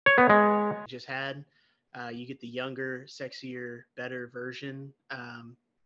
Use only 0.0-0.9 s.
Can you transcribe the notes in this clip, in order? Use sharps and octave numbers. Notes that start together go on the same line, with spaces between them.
C#5
B3
G#3